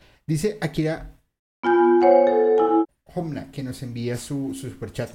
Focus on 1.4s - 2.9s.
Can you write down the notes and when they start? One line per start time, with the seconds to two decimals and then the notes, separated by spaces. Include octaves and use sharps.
1.63 B3 F4 G#5 G6
2.01 C5 C#5 F#5 G#5
2.27 A4
2.58 E4 G#5